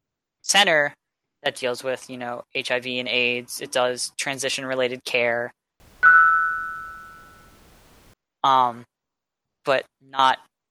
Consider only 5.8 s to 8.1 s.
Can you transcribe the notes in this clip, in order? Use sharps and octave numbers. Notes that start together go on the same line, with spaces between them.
E6 F#6